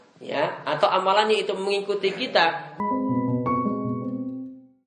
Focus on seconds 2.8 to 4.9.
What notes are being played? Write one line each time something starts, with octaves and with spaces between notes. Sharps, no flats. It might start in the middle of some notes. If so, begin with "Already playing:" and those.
Already playing: G#3 B5
C4
B2
B2
C4 C#6
G#3
B2
C4